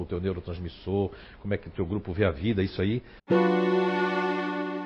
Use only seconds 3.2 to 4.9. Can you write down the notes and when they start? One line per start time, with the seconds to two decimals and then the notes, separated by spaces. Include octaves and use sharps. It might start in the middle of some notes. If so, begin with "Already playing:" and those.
3.30 F#3 D4 F4 F#4 B4